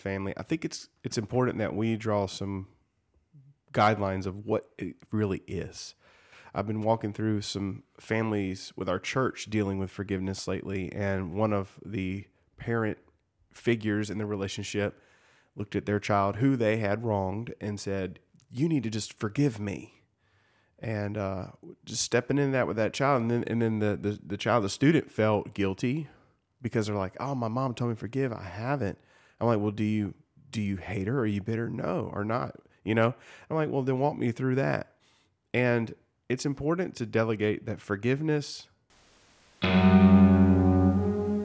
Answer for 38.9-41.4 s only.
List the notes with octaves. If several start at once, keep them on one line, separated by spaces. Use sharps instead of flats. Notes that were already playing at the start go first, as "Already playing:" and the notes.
F#2 G3
G#3